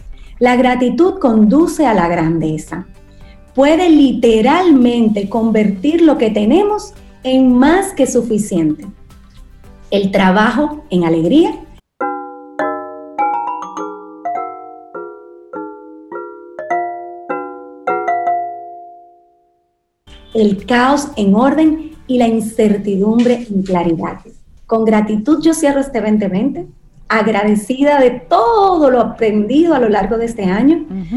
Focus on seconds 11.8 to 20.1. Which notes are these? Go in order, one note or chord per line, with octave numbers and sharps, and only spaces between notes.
D4 F#4 B4
D4 F#4 A#4 D#5
D#4 F#4 B4 G#5
A#5
B5
D6
D#4 G#4 B4 D6
F5
D#4 F#4 A#4 F#5
F4 G#4 B4
D#4 G#4 B4
F4 G#4 B4
D#5
F4 B4 F5
D4 F#4 B4
F4 G#4 B4 F#5
F5
F5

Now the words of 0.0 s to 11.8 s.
La gratitud conduce a la grandeza puede literalmente convertir lo que tenemos en más que suficiente. El trabajo en alegría,